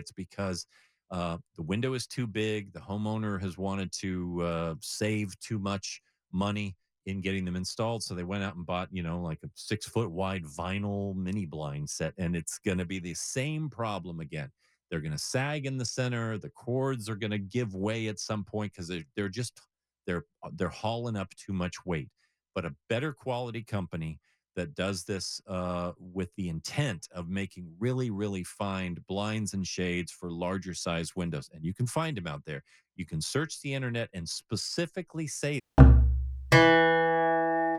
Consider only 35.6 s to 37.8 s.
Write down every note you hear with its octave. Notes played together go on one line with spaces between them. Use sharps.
C2 A#2
E3